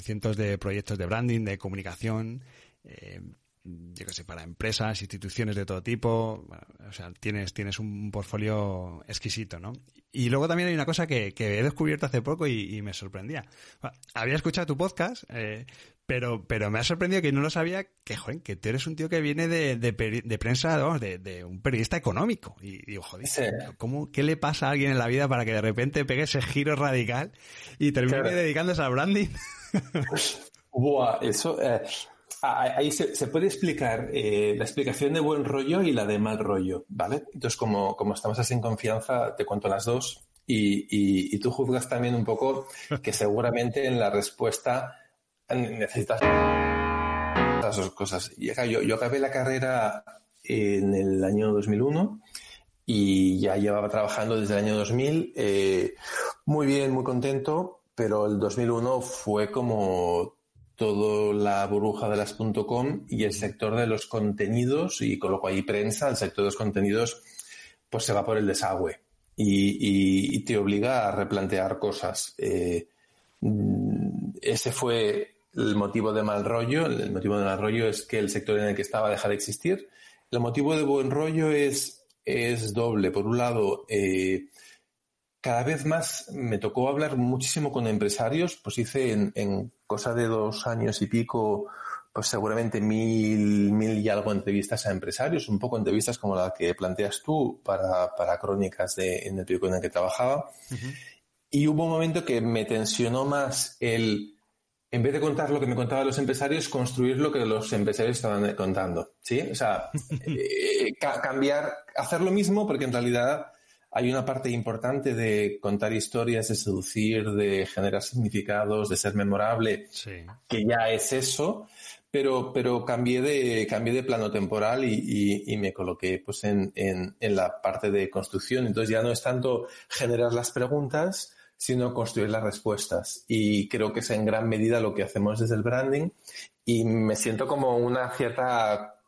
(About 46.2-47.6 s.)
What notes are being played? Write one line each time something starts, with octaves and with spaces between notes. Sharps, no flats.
D#2 C#3 G#3 C#4
C#3 F#3 B3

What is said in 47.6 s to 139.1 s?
las dos cosas. Yo, yo acabé la carrera en el año 2001 y ya llevaba trabajando desde el año 2000. Eh, muy bien, muy contento, pero el 2001 fue como todo la burbuja de las .com y el sector de los contenidos y coloco ahí prensa, el sector de los contenidos pues se va por el desagüe y, te obliga a replantear cosas. Eh, ese fue el motivo de mal rollo. El motivo de mal rollo es que el sector en el que estaba deja de existir. El motivo de buen rollo es, es doble. Por un lado, eh, cada vez más me tocó hablar muchísimo con empresarios, pues hice en, cosa de dos años y pico, pues seguramente mil, mil y algo entrevistas a empresarios, un poco entrevistas como la que planteas tú para, para crónicas de, en el periódico en el que trabajaba. Y hubo un momento que me tensionó más el, en vez de contar lo que me contaban los empresarios, construir lo que los empresarios estaban contando. ¿Sí? O sea, eh, cambiar, hacer lo mismo porque en realidad hay una parte importante de contar historias, de seducir, de generar significados, de ser memorable, que ya es eso, pero, pero cambié de, cambié de plano temporal y, y, me coloqué pues en, en, en, la parte de construcción. Entonces ya no es tanto generar las preguntas, sino construir las respuestas. Y creo que es en gran medida lo que hacemos desde el branding y me siento como una cierta